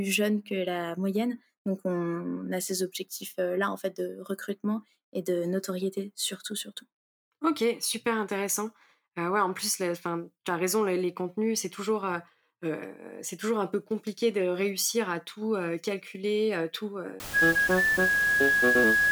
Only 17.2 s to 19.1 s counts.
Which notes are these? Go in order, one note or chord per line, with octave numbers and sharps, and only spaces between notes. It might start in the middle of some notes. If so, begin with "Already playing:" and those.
G#6
E3
G#6
F#3 G#6
A6
F#3 G#6
C#3
B2
B2
A2